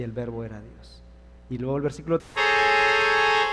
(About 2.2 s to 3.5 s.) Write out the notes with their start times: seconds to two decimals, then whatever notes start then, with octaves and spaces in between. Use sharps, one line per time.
2.36 G#4 A4 C5 C#5 G#5 A#5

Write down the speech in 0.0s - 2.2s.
el verbo era Dios. Y luego el versículo